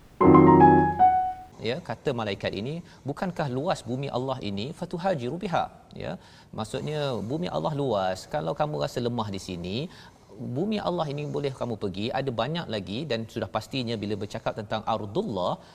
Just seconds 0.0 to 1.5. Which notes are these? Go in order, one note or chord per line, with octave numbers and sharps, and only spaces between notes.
F2 D#3 F#3 C6
C6
A#5
G#5
F#5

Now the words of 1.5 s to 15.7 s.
ya kata malaikat ini bukankah luas bumi Allah ini? Fatuhajiru biha. Ya maksudnya bumi Allah luas. Kalau kamu rasa lemah di sini bumi Allah ini boleh kamu pergi ada banyak lagi dan sudah pastinya bila bercakap tentang ardullah